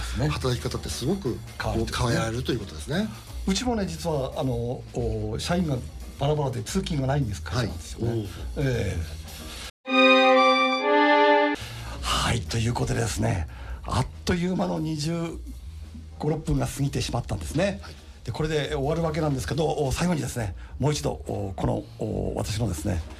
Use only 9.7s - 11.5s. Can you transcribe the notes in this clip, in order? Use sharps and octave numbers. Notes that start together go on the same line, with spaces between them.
C4 G4 D#6
D6
D4 G#4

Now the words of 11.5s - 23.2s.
はいということでですね あっという間の2 5 6分が過ぎてしまったんですね、でこれで終わるわけなんですけどお最後にですねもう一度おこのお私のですね